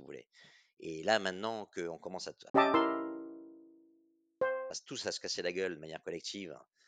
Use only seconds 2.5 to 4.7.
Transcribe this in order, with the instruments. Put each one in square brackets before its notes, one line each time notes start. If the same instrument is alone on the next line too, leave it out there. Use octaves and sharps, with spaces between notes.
[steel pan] C#4 G4 D#5 E5 A5 D6
E4 A#4 C6 E6
C5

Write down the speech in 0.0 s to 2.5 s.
voulez. Et là, maintenant qu'on commence à,